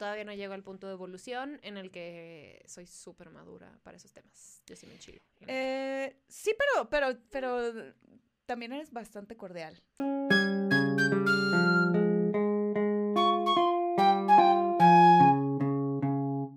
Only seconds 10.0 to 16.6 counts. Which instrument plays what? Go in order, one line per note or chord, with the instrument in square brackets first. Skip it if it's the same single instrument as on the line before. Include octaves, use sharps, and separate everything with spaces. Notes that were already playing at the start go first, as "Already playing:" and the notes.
Already playing: [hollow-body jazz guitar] C#4
[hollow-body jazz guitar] G3 [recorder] G#6
[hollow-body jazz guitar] C#3 [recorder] G#6
[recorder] G6
[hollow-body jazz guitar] G3
[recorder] F6
[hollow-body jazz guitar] F3
G#3
G#3
G#3
[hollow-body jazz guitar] F4 [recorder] C#6
[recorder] C#6
[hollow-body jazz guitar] F4 [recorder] C6
[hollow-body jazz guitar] G3 [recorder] G5
[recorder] G#5
[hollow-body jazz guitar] F4 [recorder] G5
[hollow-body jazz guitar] F3 [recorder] G#5
[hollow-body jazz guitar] C#3
C#3
C#3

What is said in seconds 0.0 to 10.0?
todavía no llego al punto de evolución en el que soy súper madura para esos temas. Yo sí me enchilo. Eh, sí, pero, pero, pero también eres bastante cordial.